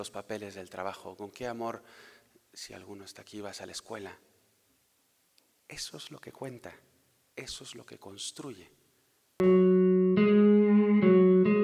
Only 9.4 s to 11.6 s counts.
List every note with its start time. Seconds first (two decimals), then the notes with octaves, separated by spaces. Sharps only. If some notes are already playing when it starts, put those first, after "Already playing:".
Already playing: F#3
10.17 G#3
11.02 F#3
11.45 G#3